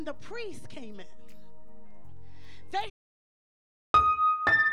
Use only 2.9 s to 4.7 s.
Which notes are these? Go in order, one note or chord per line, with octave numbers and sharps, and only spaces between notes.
D#6
A6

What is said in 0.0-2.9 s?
the priest came in, they